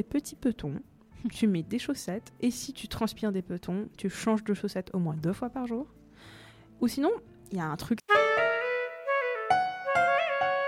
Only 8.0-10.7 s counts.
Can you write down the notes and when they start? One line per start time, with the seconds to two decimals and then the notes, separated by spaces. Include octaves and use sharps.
8.08 G#4
8.15 A4 D5
8.37 A#4 E5
8.61 B4
9.05 C#5
9.21 B4
9.35 A4
9.50 F#5
9.85 C#5
9.95 C5 F5
10.07 C#5
10.18 E5
10.29 C#5
10.41 F#5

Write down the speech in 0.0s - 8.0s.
petits petons, tu mets des chaussettes et si tu transpires des petons, tu changes de chaussettes au moins deux fois par jour. Ou sinon, il y a un truc,